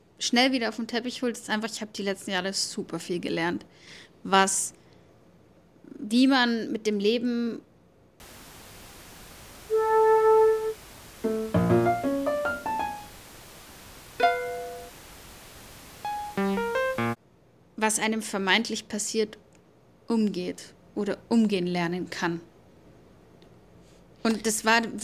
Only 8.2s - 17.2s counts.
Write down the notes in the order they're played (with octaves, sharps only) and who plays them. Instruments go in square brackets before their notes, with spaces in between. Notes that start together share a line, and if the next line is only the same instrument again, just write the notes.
[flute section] A4
[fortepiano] A3
A#1
A#2
F5
C#4
D5
F6
A5
G#5
[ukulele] B4 F5
[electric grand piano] G#5
G3
A#4
C5
A#2